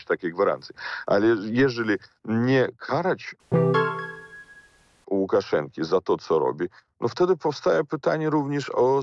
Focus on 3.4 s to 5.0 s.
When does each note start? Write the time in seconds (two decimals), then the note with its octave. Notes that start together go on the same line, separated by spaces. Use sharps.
3.52 C3 E3 G4
3.74 A4 A5 C6 C#6 F6 G#6
3.99 G#6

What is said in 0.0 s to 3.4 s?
takiej gwarancji. Ale jeżeli nie karać